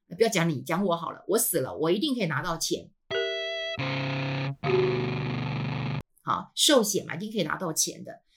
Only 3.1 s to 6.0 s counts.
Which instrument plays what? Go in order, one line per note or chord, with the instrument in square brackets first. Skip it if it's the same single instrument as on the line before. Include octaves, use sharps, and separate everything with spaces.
[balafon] G4 A#4 [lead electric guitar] E5
[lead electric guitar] C#3 C5
[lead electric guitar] D2 B2 [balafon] F#4 G4 F5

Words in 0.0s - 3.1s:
不要讲你，讲我好了。我死了，我一定可以拿到钱。